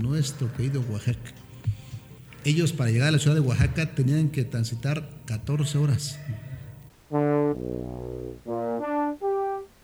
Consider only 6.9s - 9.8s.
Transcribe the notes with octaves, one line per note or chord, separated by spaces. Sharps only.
D3
B1
A#2
D4
G4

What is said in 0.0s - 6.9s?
nuestro querido Oaxaca. Ellos para llegar a la ciudad de Oaxaca tenían que transitar 14 horas.